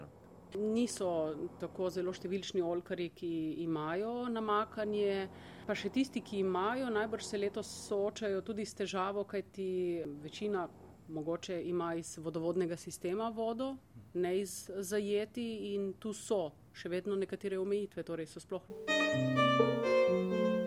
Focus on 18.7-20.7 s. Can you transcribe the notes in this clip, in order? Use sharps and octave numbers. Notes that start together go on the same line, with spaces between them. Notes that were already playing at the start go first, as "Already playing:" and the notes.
Already playing: G3 A4
D4 D#5
C3
A#3 D5
A#4
F#4 C5
F#3
A3 C5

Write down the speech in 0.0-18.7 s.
No. Niso tako zelo številčni olkari, ki imajo namakanje, pa še tisti, ki imajo, najbrž se letos soočajo tudi s težavo, kajti večina mogoče ima iz vodovodnega sistema vodo, ne iz zajeti in tu so še vedno nekatere omejitve, torej so sploh